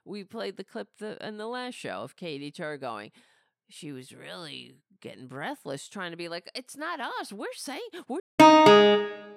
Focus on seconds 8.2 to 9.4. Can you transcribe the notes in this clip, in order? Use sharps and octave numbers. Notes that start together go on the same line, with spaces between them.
D#4
G#3